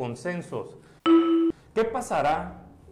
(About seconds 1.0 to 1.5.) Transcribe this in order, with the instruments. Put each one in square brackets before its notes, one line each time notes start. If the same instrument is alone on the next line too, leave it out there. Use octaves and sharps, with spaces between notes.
[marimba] E4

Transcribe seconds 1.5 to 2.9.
¿Qué pasará